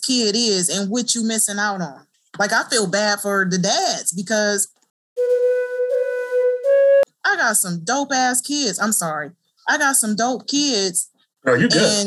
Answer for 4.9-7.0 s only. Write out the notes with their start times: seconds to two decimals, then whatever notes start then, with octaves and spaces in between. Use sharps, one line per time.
5.17 B4
5.29 B4
5.42 B4
5.90 C#5
5.94 B4
6.64 C#5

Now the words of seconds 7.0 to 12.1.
i got some dope ass kids i'm sorry i got some dope kids No, you good.